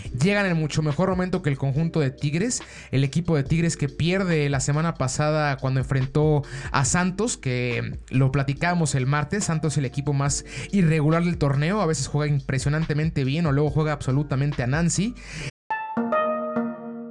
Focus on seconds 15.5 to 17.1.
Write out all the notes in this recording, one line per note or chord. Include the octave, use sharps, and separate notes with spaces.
A5
A#3
D#5
A#3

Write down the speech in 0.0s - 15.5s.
llegan en mucho mejor momento que el conjunto de Tigres. El equipo de Tigres que pierde la semana pasada cuando enfrentó a Santos, que lo platicábamos el martes. Santos es el equipo más irregular del torneo. A veces juega impresionantemente bien o luego juega absolutamente a Nancy.